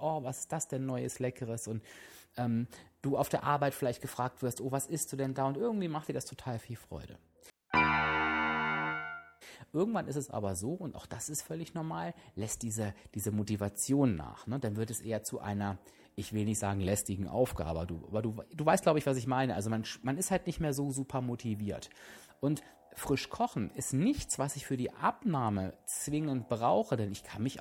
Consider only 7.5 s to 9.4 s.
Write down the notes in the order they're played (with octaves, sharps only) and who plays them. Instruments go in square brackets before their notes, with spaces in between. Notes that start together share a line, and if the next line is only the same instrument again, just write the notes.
[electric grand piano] D#2 B5 D7 [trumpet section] F5 F#5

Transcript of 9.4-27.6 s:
Irgendwann ist es aber so, und auch das ist völlig normal, lässt diese, diese Motivation nach. Ne? Dann wird es eher zu einer, ich will nicht sagen lästigen Aufgabe, aber du, aber du, du weißt, glaube ich, was ich meine. Also man, man ist halt nicht mehr so super motiviert. Und frisch kochen ist nichts, was ich für die Abnahme zwingend brauche, denn ich kann mich